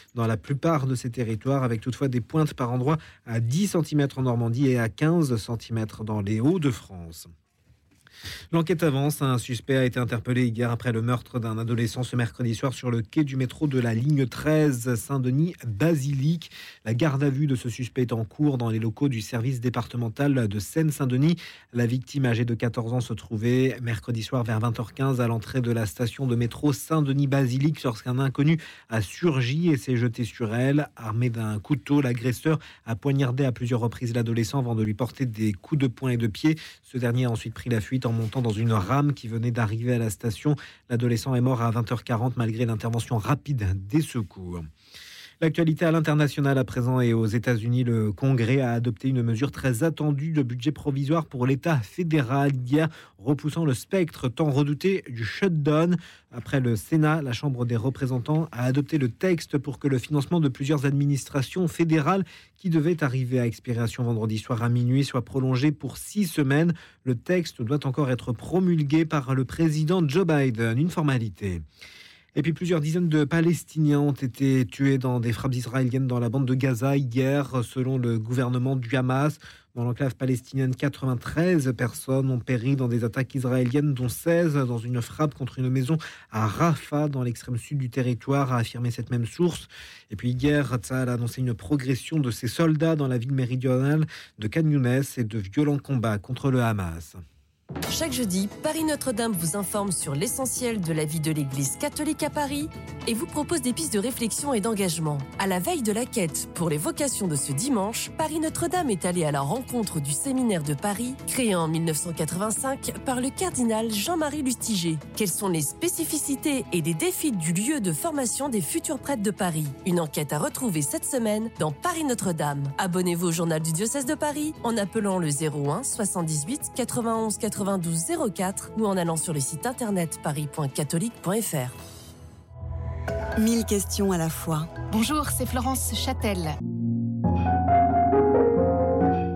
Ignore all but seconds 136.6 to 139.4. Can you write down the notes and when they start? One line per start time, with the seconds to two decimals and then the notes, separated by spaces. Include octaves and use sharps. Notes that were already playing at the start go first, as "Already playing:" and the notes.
Already playing: A#2 F3
136.79 A#2
137.24 F2 G#5
137.46 F#5
137.68 C3 F5
137.90 F5
138.12 D#3 G#4
138.34 A#4
138.56 F2 C5
138.78 C5
139.00 F3 F#5